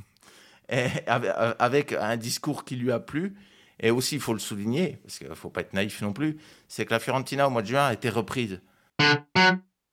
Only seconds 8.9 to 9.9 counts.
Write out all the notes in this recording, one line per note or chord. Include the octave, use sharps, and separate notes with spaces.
D3
F#3